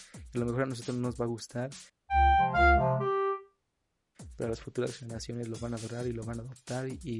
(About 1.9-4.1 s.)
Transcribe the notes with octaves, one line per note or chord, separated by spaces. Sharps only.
C#2 G5
C3 F3 G#3
C#2 F5
C3 F3 G#3
G4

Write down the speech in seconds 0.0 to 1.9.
a lo mejor a nosotros no nos va a gustar,